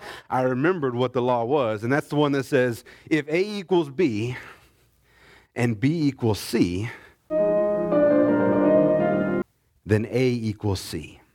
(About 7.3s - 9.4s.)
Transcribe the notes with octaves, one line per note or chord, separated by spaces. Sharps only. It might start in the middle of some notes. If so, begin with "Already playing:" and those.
Already playing: F3 D#4 D#5
G#3
F3
F3
A#2 D4 D5
A#2 C5
G3 A#4
C5
A#2
D4 D5
D#3 D#4 D#5
D#3
G3 F4 F5
C4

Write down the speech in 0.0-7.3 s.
I remembered what the law was, and that's the one that says if A equals B and B equals C,